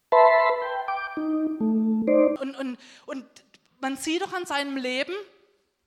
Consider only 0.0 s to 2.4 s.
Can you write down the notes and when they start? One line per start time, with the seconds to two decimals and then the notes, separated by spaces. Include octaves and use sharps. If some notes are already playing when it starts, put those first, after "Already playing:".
0.12 B4 E5 A5 B5 C6
0.62 G5
0.88 G5 D6
1.17 D#4
1.61 A3
2.07 D#4 C5 D5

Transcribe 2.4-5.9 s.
Und, und, und man sieht doch an seinem Leben,